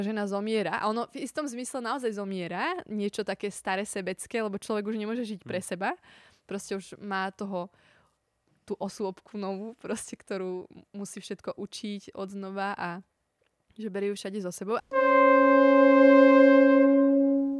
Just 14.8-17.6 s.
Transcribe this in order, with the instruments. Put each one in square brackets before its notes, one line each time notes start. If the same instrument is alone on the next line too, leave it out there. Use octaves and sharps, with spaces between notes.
[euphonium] C#4 [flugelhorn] C5